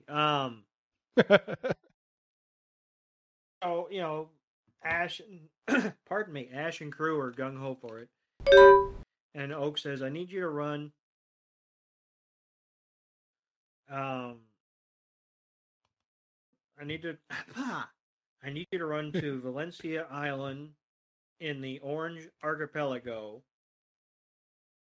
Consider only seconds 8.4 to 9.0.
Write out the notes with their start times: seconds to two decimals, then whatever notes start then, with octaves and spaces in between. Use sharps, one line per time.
8.47 C#5
8.52 G4
8.57 B5